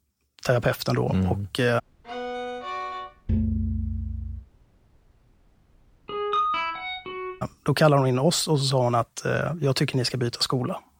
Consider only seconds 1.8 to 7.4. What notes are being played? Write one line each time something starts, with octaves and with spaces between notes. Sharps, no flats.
B3 F#5
F#4 D5
B1 F2 A2 A3
G#4
D#6
E4
F#5
F#4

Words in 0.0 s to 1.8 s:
terapeuten då. Mm. Och